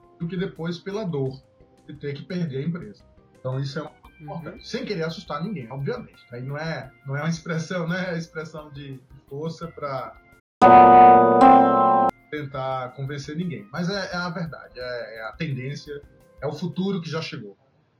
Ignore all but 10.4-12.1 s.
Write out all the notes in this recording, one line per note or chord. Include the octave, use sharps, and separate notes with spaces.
A#2 F#3 A3 B3
C4